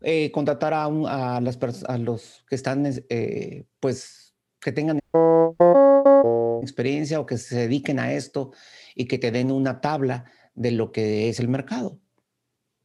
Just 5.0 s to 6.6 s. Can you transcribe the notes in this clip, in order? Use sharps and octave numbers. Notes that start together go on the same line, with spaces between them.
E3
F3
C#4
C#4
A#2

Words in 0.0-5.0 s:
Eh, contratar a, a, las a los que están, eh, pues, que tengan